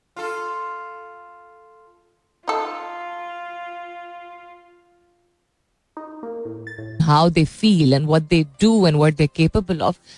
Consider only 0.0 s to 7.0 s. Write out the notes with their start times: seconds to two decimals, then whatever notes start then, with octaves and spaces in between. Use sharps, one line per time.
0.16 F4 A4
2.48 D#4 F4 A4
5.97 D#4
6.23 A#3
6.45 A2
6.67 A6
6.78 A2